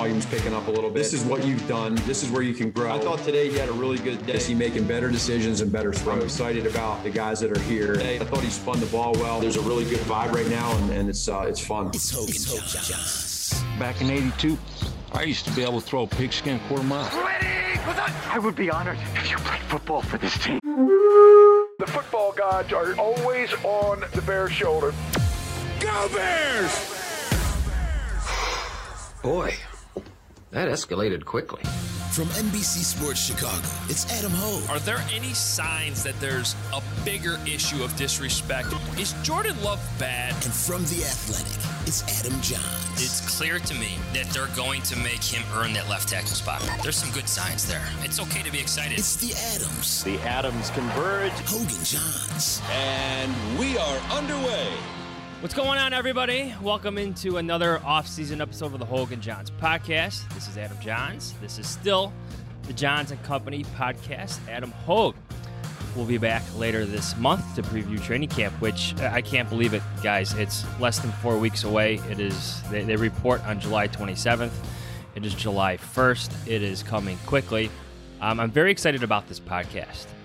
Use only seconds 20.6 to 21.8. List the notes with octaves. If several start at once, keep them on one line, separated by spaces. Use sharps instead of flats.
D4
C4
G4
G#4
G#4